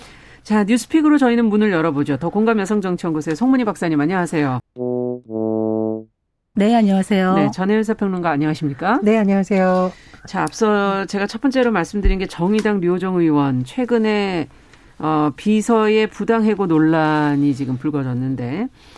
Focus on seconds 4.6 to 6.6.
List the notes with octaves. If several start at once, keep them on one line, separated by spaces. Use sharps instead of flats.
B2
A2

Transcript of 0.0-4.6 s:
자, 뉴스픽으로 저희는 문을 열어보죠. 더 공감 여성정치연구소의 송문희 박사님 안녕하세요.